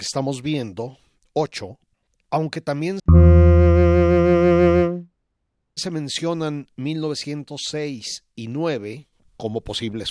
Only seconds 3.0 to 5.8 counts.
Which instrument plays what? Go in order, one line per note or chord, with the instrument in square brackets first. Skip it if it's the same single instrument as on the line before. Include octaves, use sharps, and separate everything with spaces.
[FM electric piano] E2 [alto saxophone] F3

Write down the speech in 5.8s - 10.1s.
se mencionan 1906 y 9 como posibles